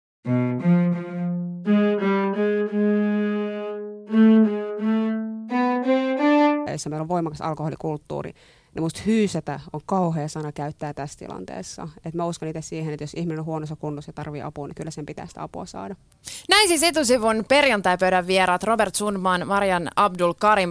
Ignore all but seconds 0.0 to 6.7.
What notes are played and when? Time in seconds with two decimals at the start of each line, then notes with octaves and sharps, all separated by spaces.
0.26 B2
0.61 F3
0.95 F3
1.65 G#3
2.00 G3
2.35 G#3
2.70 G#3
4.10 A3
4.45 G#3
4.81 A3
5.50 B3
5.85 C4
6.20 D4